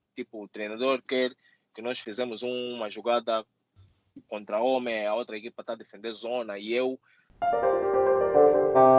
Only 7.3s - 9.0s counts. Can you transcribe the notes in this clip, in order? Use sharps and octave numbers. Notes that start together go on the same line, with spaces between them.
F5
A#4 D5
G4 C5
F4
G4
G4 C5
G4 C5
A#4 D5
D3 C5
A#4
G4 C5
C3